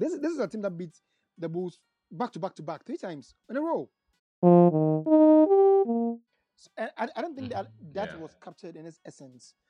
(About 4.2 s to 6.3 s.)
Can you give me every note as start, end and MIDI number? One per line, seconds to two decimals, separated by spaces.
4.43 4.68 53
4.72 4.97 51
5.07 5.44 63
5.47 5.82 67
5.85 6.10 58